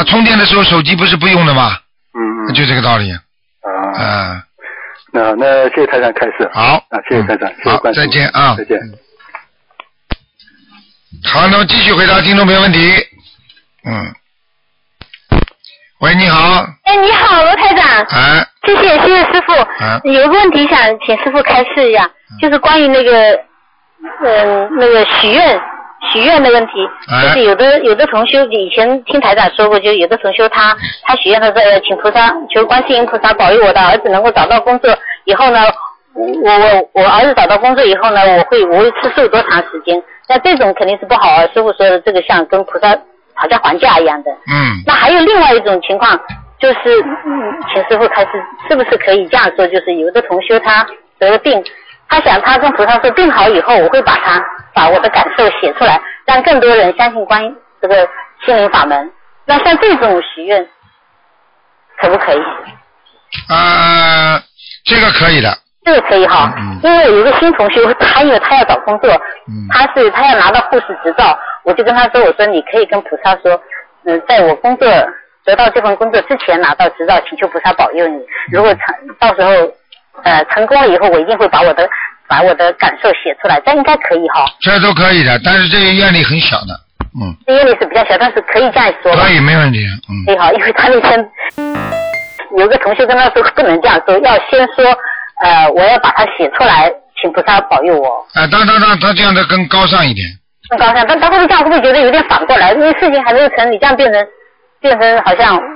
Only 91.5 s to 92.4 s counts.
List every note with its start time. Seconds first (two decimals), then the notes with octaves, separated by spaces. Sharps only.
91.58 D4
91.74 G#1
91.92 E5
92.14 C7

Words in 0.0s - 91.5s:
啊，充电的时候手机不是不用的吗？嗯嗯。就这个道理。啊。啊。那那谢谢台长开始。好。啊，谢谢台长，谢谢关注。再见啊再见。好，那么继续回答听众朋友问题。嗯。喂，你好。哎，你好，罗台长。哎。谢谢，谢谢师傅。啊有个问题想请师傅开示一下，就是关于那个，嗯、那个许愿许愿的问题。哎就是有的有的同修以前听台长说过，就有的同修他他许愿他说呃请菩萨求观世音菩萨保佑我的儿子能够找到工作，以后呢，我我我儿子找到工作以后呢，我会我会吃素多长时间？那这种肯定是不好啊，师傅说的这个像跟菩萨讨价还价一样的。嗯。那还有另外一种情况，就是嗯，请师傅开始是不是可以这样说？就是有的同修他得了病，他想他跟菩萨说病好以后，我会把他把我的感受写出来，让更多人相信观音这个心灵法门。那像这种许愿，可不可以？啊，这个可以的。这个可以哈，因为我有一个新同学，他因为他要找工作，他是他要拿到护士执照，我就跟他说，我说你可以跟菩萨说，嗯，在我工作得到这份工作之前拿到执照，请求菩萨保佑你。如果成到时候呃成功了以后，我一定会把我的把我的感受写出来，这应该可以哈。这都可以的，但是这个愿力很小的，嗯，这愿力是比较小，但是可以这样说吧。可以没问题，嗯，可以好，因为他那天